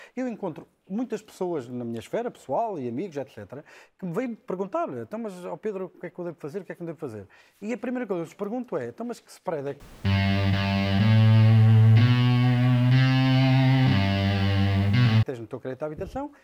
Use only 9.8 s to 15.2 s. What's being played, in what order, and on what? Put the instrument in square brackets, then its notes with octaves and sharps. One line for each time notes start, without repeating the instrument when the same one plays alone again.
[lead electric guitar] G2
G2
A2
B2
C3
G2
B2
A2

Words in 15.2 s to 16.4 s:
tens no teu crédito à habitação?